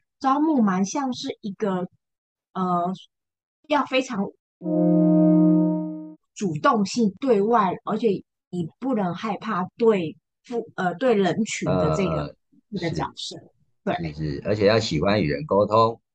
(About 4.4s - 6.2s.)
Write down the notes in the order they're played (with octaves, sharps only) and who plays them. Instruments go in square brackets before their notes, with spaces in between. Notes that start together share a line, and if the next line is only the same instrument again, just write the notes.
[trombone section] F3 D#4